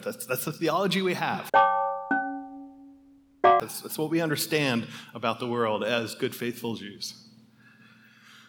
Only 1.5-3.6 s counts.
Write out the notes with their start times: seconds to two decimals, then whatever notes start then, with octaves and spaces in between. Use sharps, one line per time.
1.54 C#5 G5 A5 D6
2.11 C#4
3.44 F#4 D5 F5 F#5 D6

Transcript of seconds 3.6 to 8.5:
That's, that's what we understand about the world as good, faithful Jews.